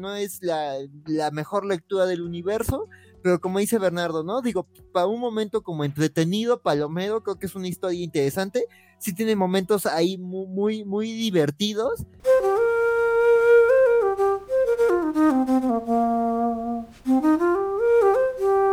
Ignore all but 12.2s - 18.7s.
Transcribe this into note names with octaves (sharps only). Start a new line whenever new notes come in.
C5
G4
A#4
C5
A#4
G4
G4
C5
A#4
A#4
F4
D#4
D#4
C4
C4
C4
A#3
A#3
C4
D#4
F4
G4
A#4
G4
C5
G4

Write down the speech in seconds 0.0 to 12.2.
no es la, la mejor lectura del universo, pero como dice Bernardo, ¿no? Digo, para un momento como entretenido, palomero, creo que es una historia interesante. Sí tiene momentos ahí muy, muy, muy divertidos.